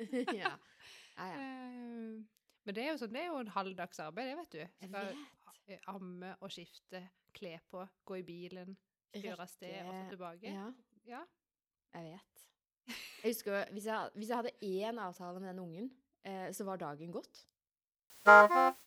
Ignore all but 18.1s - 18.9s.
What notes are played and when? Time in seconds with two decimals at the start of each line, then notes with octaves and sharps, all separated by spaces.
18.27 G#3 G#4 A#4
18.50 C4 F4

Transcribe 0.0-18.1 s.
ja. ja, ja. Eh, Men det er jo sånn, det er jo en halvdags arbeid, det, vet du. Jeg Skal vet. eh, amme og skifte, kle på, gå i bilen, kjøre av sted og så tilbake. Ja, Ja. jeg vet. Jeg husker, hvis jeg, hvis jeg hadde én avtale med den ungen, eh, så var dagen gått.